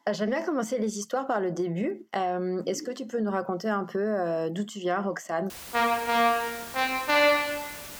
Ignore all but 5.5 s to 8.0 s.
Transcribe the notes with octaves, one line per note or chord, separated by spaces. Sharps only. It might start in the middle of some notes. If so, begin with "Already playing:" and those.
A#3
A#3
C4
D4